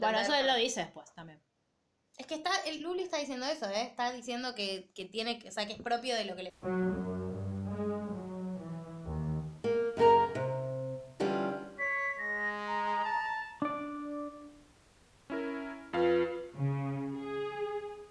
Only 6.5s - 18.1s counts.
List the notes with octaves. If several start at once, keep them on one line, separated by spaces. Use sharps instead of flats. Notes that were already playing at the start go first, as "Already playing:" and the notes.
F#3
F#2
G2
G#3
F#3
E3
D#2
A#3
F#2 C#3 A#3 A#4 A#5
C3
D3 E3 G3 C#4 F4
C#5 B6
G#3 A#6
A#5
A5
D4 D5
C#4 E4 A#4
F2 F4 B4 F5
C#3
G#4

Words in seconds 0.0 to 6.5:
Bueno, eso él lo dice después también. Es que está, el Luli está diciendo eso, ¿eh? Está diciendo que, que tiene, que- o sea, que es propio de lo que le